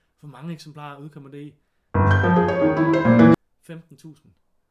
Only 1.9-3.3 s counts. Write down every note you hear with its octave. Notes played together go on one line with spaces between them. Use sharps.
G1
G6
F3
G#4
C#5
D#3
E4
C5
A#2
E3